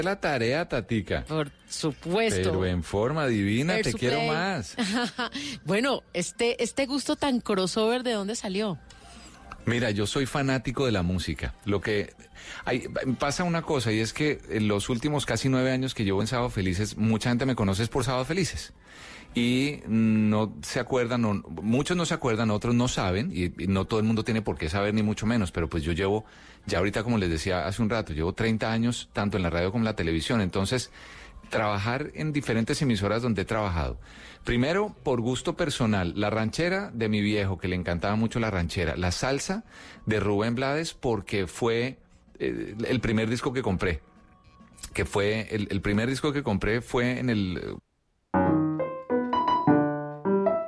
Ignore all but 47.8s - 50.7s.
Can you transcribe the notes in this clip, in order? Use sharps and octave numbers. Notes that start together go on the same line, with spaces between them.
F#2
D#3
C5
B3
B5
B5
D3
G3
E5